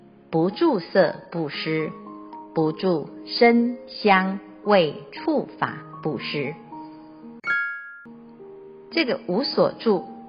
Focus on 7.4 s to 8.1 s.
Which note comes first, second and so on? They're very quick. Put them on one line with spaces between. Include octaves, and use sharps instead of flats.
C#7 F6 G#6